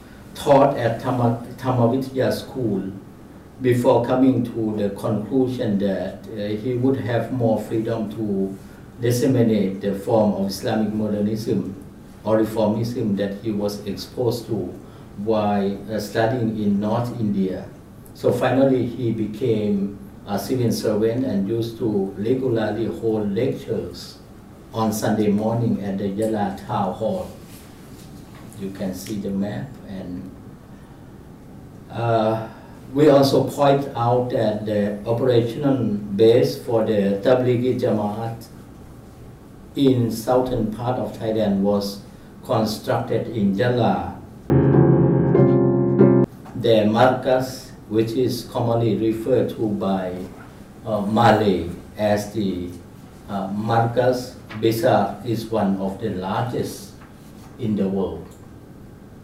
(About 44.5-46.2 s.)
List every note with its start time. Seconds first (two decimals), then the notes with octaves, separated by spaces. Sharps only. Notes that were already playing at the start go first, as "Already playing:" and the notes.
Already playing: F1 E2 C#3 F3
44.73 F1 E2 C#3 F3
45.35 C3 G3 C#4 F4
45.99 C3 G3 C#4 F4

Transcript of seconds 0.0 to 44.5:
taught at Tama, school before coming to the conclusion that uh, he would have more freedom to disseminate the form of Islamic modernism or reformism that he was exposed to while uh, studying in North India. So finally he became a civil servant and used to regularly hold lectures on Sunday morning at the Yala Town Hall. You can see the map and uh, we also point out that the operational base for the Tablighi Jamaat in southern part of Thailand was constructed in Yala.